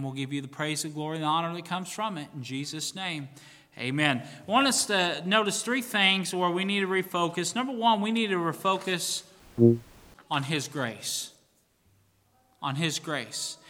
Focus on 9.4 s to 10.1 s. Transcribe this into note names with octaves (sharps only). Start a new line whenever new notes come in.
A#2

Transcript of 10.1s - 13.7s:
on His grace on His grace.